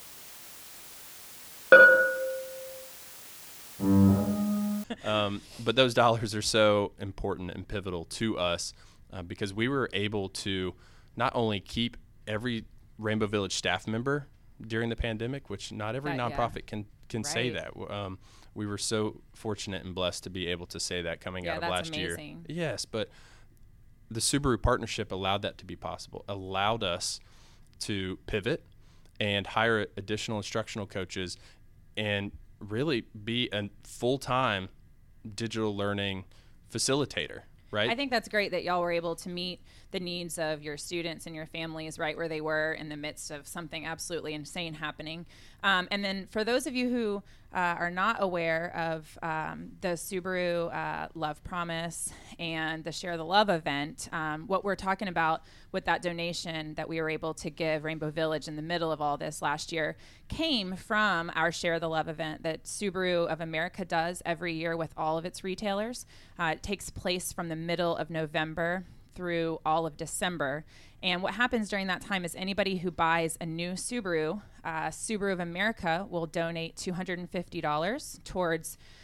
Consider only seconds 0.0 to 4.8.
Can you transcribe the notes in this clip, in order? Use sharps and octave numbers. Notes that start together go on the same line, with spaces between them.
C5
G2
G#3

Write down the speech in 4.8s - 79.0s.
um, but those dollars are so important and pivotal to us uh, because we were able to not only keep every Rainbow Village staff member during the pandemic, which not every that, nonprofit yeah. can can right. say that. Um, we were so fortunate and blessed to be able to say that coming yeah, out of last amazing. year. Yes, but the Subaru partnership allowed that to be possible, allowed us to pivot and hire additional instructional coaches and really be a full time digital learning facilitator right? I think that's great that y'all were able to meet the needs of your students and your families right where they were in the midst of something absolutely insane happening. Um, and then for those of you who uh, are not aware of um, the Subaru uh, Love Promise and the Share the Love event, um, what we're talking about with that donation that we were able to give Rainbow Village in the middle of all this last year came from our Share the Love event that Subaru of America does every year with all of its retailers. Uh, it takes place from the middle of November through all of December. And what happens during that time is anybody who buys a new Subaru, uh, Subaru of America will donate $250 towards